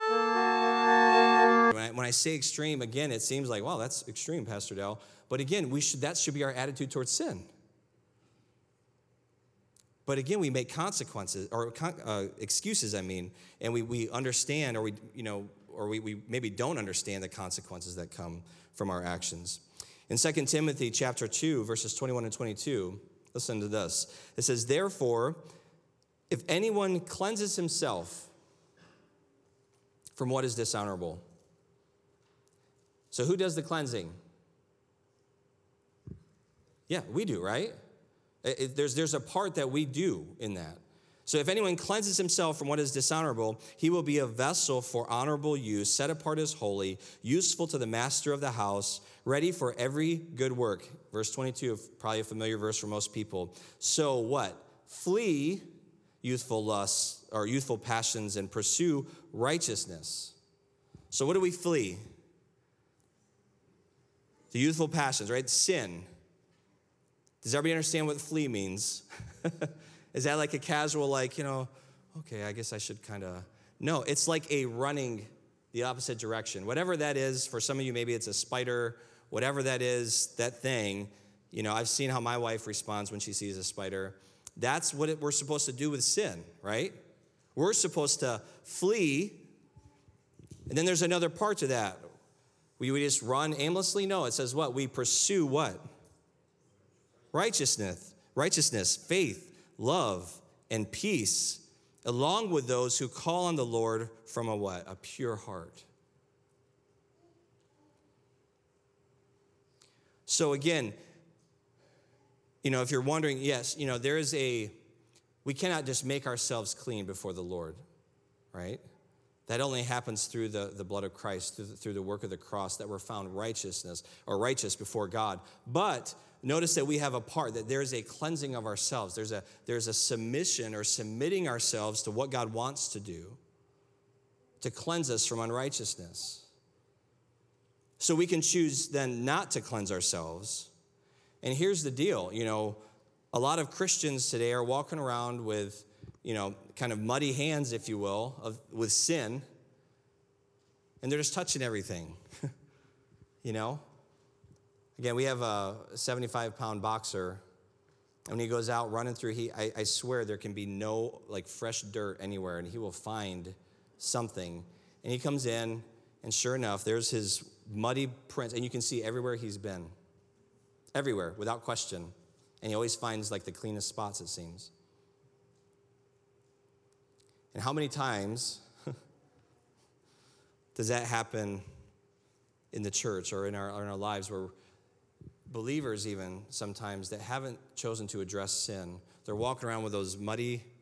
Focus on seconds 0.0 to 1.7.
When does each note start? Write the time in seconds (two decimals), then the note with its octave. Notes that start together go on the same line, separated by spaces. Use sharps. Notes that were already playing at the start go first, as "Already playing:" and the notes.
Already playing: A4 A5
0.09 A#3
0.35 F#4
0.61 A#3
0.86 F#4
1.12 A#3
1.37 A#3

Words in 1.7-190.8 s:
When I, when I say extreme, again, it seems like, wow, that's extreme, Pastor Dell. But again, we should, that should be our attitude towards sin. But again, we make consequences, or uh, excuses, I mean, and we, we understand, or we, you know, or we, we maybe don't understand the consequences that come from our actions. In 2 Timothy chapter 2, verses 21 and 22, listen to this. It says, Therefore, if anyone cleanses himself from what is dishonorable. So, who does the cleansing? Yeah, we do, right? It, there's, there's a part that we do in that. So, if anyone cleanses himself from what is dishonorable, he will be a vessel for honorable use, set apart as holy, useful to the master of the house, ready for every good work. Verse 22, probably a familiar verse for most people. So, what? Flee youthful lusts or youthful passions and pursue righteousness. So, what do we flee? The youthful passions, right? Sin. Does everybody understand what flee means? Is that like a casual, like, you know, okay, I guess I should kind of. No, it's like a running the opposite direction. Whatever that is, for some of you, maybe it's a spider, whatever that is, that thing. You know, I've seen how my wife responds when she sees a spider. That's what it, we're supposed to do with sin, right? We're supposed to flee. And then there's another part to that. We, we just run aimlessly? No, it says what? We pursue what? Righteousness, righteousness, faith, love, and peace, along with those who call on the Lord from a what? A pure heart. So again, you know, if you're wondering, yes, you know, there is a, we cannot just make ourselves clean before the Lord, right? That only happens through the, the blood of Christ, through the, through the work of the cross, that we're found righteousness or righteous before God. But notice that we have a part, that there's a cleansing of ourselves. There's a, there's a submission or submitting ourselves to what God wants to do to cleanse us from unrighteousness. So we can choose then not to cleanse ourselves. And here's the deal you know, a lot of Christians today are walking around with you know, kind of muddy hands, if you will, of, with sin, and they're just touching everything. you know? Again, we have a 75 pound boxer, and when he goes out running through, he, I, I swear there can be no like fresh dirt anywhere, and he will find something. And he comes in, and sure enough, there's his muddy prints, and you can see everywhere he's been. Everywhere, without question. And he always finds like the cleanest spots, it seems. And how many times does that happen in the church or in our, in our lives where believers, even sometimes, that haven't chosen to address sin, they're walking around with those muddy